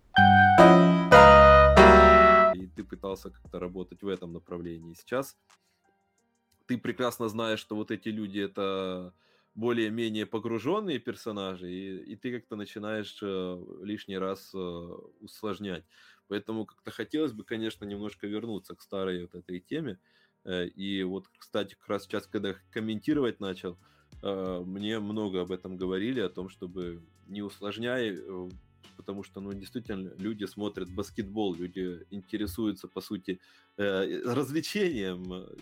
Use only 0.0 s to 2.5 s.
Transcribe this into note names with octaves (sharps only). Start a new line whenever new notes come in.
G2 F#5 G5 G6
F3 C#4 E4 D#5
C#2 B4 D#5 F5 A#5
F#3 G3 A#3 E5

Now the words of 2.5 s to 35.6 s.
и ты пытался как-то работать в этом направлении. Сейчас ты прекрасно знаешь, что вот эти люди это более-менее погруженные персонажи, и, и ты как-то начинаешь э, лишний раз э, усложнять. Поэтому как-то хотелось бы, конечно, немножко вернуться к старой вот этой теме. Э, и вот, кстати, как раз сейчас, когда комментировать начал, э, мне много об этом говорили, о том, чтобы не усложняй э, потому что, ну, действительно, люди смотрят баскетбол, люди интересуются, по сути, развлечением,